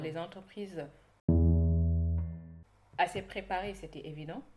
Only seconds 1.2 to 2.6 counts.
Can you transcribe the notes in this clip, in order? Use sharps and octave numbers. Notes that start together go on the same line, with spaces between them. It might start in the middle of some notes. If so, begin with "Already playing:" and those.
E2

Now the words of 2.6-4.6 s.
assez préparées, c'était évident.